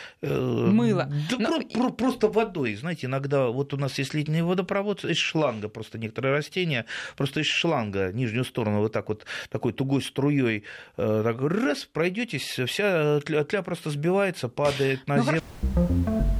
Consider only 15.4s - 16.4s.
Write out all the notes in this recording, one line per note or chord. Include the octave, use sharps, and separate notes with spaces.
C2
F3
F2
A3
F#1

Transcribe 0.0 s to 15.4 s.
Э, Мыло. Да Но... про, про, просто водой. Знаете, иногда вот у нас есть летний водопровод из шланга, просто некоторые растения, просто из шланга нижнюю сторону вот так вот такой тугой струей э, так раз пройдетесь, вся тля, тля просто сбивается, падает на ну, землю.